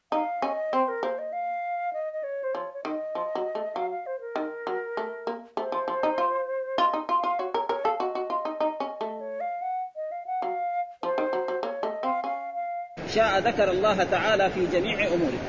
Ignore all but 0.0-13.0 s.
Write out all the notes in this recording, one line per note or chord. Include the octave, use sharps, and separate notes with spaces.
D#4 F5
C#4 D#5
C4 C5
A#4
A#3 C5
D#5
F5
D#5
D#5
C#5
C5
F3 C#5
C#5
D#3 D#5
F3
F#3
A3
F#3 F5
F5
C5
A#4
D#3
F#3
A3
A#3
A3 C5
F3
F3
D#4
F4
F4 D#5
D#4
F4
F5
F4
F#4 C#5
A#4 C#5
A#4 C#5
A4 F5
F#4 D#5
F#4
F4
D#4
D#4
C#4
A3
C#5
F5
F#5
D#5
F5
F#5
F#3 F5
F3 C5
D#3
F#3
F#3
A#3 C#5
A3 D#5
C4 F5
C#4 F5
F5